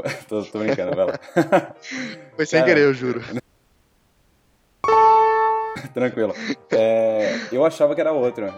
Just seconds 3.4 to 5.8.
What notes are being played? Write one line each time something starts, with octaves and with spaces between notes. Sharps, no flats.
A4 A5 C#6